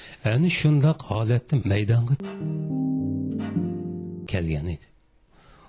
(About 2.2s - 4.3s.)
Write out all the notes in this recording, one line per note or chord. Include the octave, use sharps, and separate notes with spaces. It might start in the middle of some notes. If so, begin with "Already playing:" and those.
Already playing: G3
D#3
C4
G2
A3
F3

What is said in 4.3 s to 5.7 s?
kelgan edi.